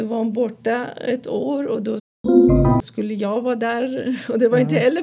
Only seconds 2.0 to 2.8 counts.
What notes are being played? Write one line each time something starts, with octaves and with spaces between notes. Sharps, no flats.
A3 B3 C4 F4
G#1 C#3 D#5 C6
A#2 B3 E4 G5 B5 D#6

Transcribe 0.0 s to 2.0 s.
var hon borta ett år och då